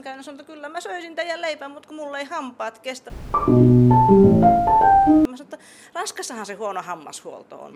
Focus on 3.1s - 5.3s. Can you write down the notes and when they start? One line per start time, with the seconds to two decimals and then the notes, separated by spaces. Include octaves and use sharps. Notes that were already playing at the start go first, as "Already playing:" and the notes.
3.34 D6
3.47 B2
3.60 B2
3.91 A5
4.08 G3
4.23 A1
4.42 F5
4.67 A5
4.81 G5
5.07 D#4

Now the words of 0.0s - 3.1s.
käynyt, että kyllä mä söisin teidän leipää, mutta kun mulla ei hampaat kestä.